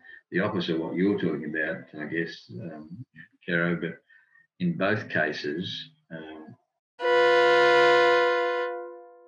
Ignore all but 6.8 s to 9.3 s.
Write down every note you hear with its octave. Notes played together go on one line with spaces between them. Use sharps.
F4 B4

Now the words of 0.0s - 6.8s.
the opposite of what you're talking about, I guess, um, Caro, but in both cases, um,